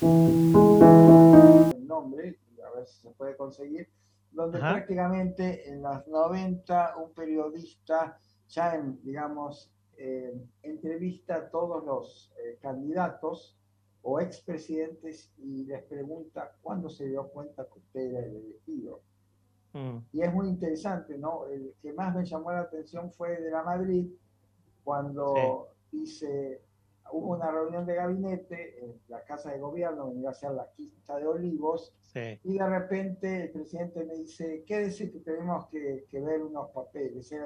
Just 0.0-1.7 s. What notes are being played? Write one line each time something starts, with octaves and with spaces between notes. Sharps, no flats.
E3
E3
G#3
E3
E3
D#4